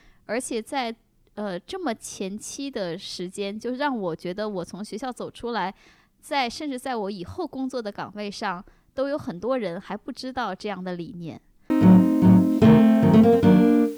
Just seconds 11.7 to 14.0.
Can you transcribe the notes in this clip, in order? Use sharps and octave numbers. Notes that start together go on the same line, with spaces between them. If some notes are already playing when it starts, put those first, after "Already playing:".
Already playing: C4 D#4
A2 F#3
A2 F#3
D2 C3 D#3 A3 C4
F#2 D#3 F#3
A3
A#3
C4
D#2 D#3 F#3 A#3 D4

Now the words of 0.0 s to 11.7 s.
而且在呃这么前期的时间，就让我觉得我从学校走出来，在甚至在我以后工作的岗位上，都有很多人还不知道这样的理念，